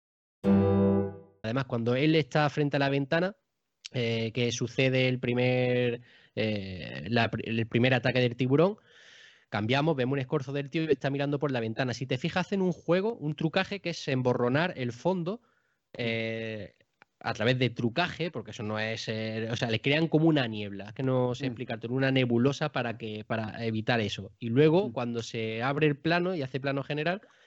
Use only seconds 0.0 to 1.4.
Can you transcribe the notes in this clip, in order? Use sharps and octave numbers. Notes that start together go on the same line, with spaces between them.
G2 E3 G3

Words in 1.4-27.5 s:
Además, cuando él está frente a la ventana, eh, que sucede el primer, eh, la el primer ataque del tiburón, cambiamos, vemos un escorzo del tío y está mirando por la ventana. Si te fijas, hacen un juego, un trucaje que es emborronar el fondo eh, a través de trucaje, porque eso no es, eh, o sea, le crean como una niebla, que no sé Mm. explicarte, una nebulosa para que para evitar eso. Y luego Mm. cuando se abre el plano y hace plano general,